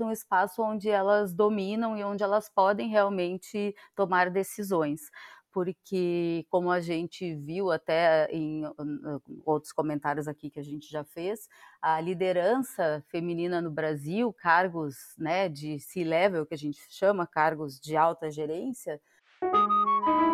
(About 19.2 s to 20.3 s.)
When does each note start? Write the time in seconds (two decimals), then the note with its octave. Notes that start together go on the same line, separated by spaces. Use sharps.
19.42 F#4
19.53 G#3 G#4 D#6
19.69 D#6
19.86 C#6
20.02 D#4 B5
20.18 E4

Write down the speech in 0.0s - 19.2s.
um espaço onde elas dominam e onde elas podem realmente tomar decisões. Porque, como a gente viu até em outros comentários aqui que a gente já fez, a liderança feminina no Brasil, cargos né, de C-level, que a gente chama cargos de alta gerência,